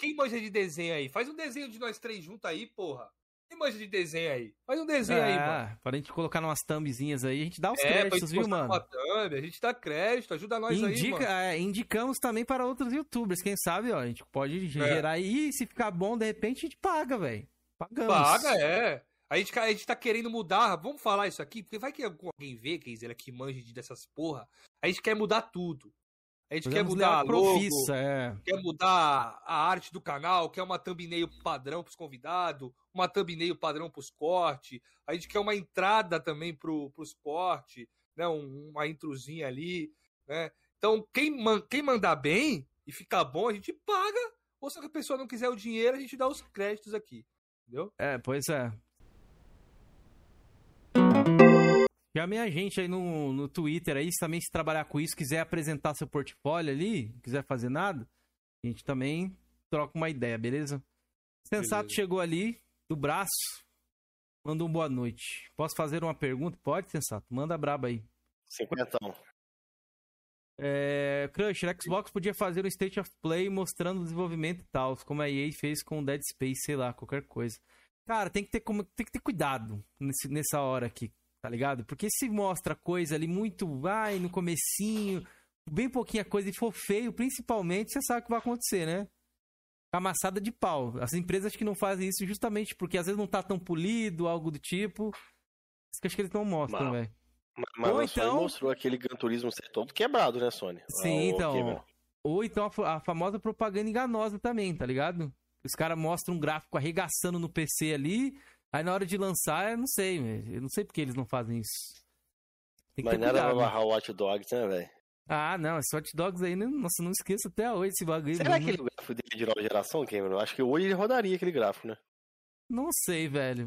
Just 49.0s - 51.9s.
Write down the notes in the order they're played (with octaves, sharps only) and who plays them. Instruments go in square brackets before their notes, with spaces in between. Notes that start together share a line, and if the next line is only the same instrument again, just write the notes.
[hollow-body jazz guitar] F#3 B3
A2 C#4
E3
[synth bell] A#3 G4 C5